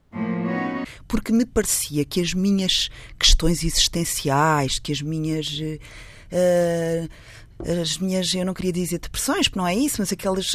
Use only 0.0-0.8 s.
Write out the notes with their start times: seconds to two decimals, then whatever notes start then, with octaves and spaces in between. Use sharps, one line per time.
0.12 A2 F3 A#3
0.44 B3 C#4 D#4 F#4 C#5